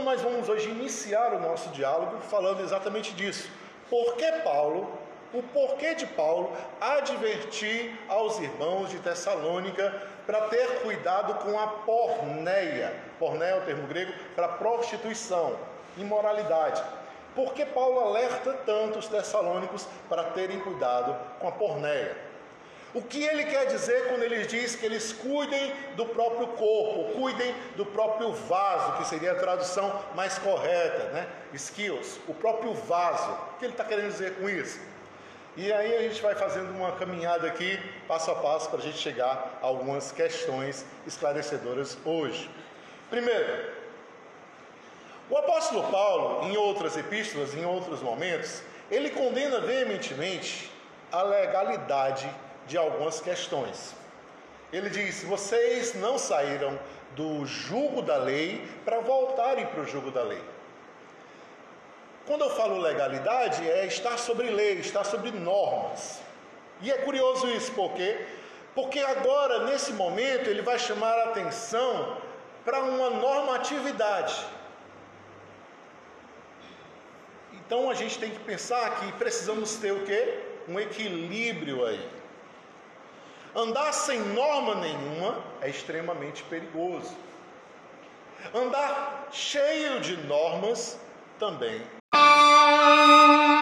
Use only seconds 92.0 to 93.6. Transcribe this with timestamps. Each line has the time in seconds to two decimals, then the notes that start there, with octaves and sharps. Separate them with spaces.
92.14 D4 D6
92.82 D#6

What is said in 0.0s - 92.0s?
nós vamos hoje iniciar o nosso diálogo falando exatamente disso. Por que Paulo, o porquê de Paulo advertir aos irmãos de Tessalônica para ter cuidado com a porneia. Porneia é o termo grego para prostituição, imoralidade. Por que Paulo alerta tanto os tessalônicos para terem cuidado com a porneia? O que ele quer dizer quando ele diz que eles cuidem do próprio corpo, cuidem do próprio vaso, que seria a tradução mais correta, né? Skills, o próprio vaso. O que ele está querendo dizer com isso? E aí a gente vai fazendo uma caminhada aqui, passo a passo, para a gente chegar a algumas questões esclarecedoras hoje. Primeiro, o apóstolo Paulo, em outras epístolas, em outros momentos, ele condena veementemente a legalidade de algumas questões. Ele diz: vocês não saíram do jugo da lei para voltarem para o jugo da lei. Quando eu falo legalidade, é estar sobre lei, estar sobre normas. E é curioso isso, por quê? Porque agora, nesse momento, ele vai chamar a atenção para uma normatividade. Então a gente tem que pensar que precisamos ter o quê? Um equilíbrio aí. Andar sem norma nenhuma é extremamente perigoso. Andar cheio de normas também